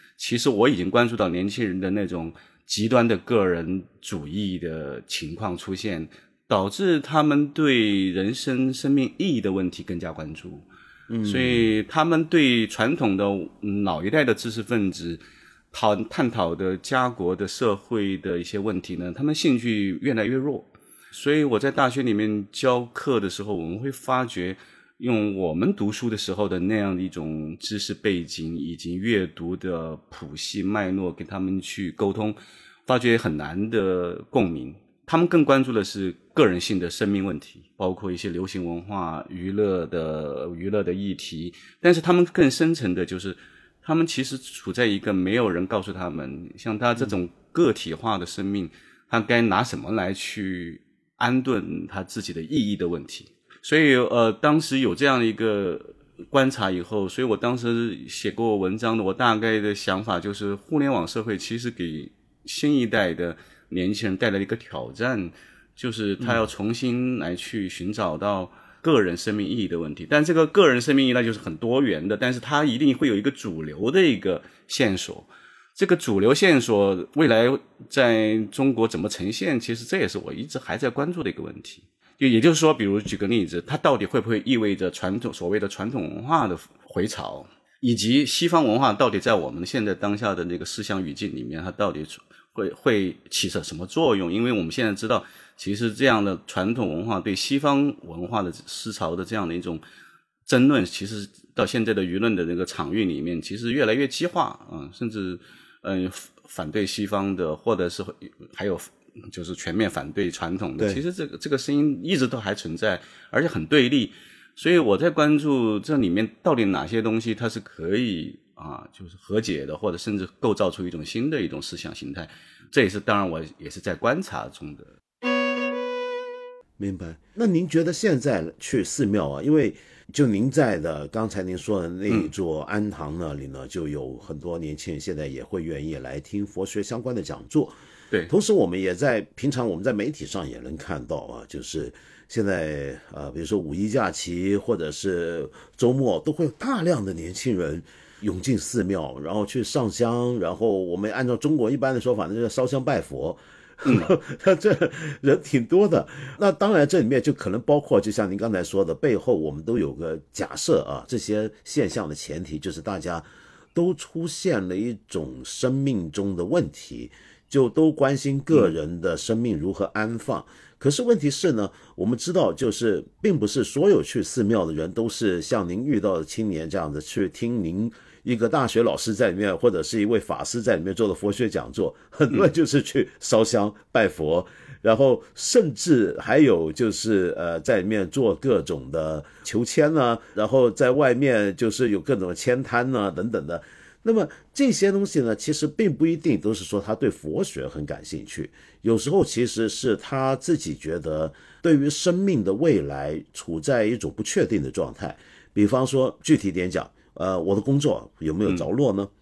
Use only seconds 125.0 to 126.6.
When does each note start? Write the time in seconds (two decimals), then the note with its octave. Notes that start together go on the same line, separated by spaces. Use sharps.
125.22 B3 C#5
125.72 B4